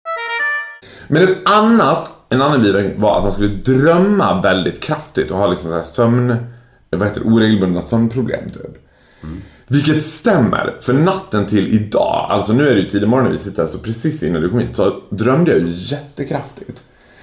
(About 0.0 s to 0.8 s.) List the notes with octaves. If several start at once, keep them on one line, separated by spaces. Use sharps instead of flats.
E5
A#4
A#4
D5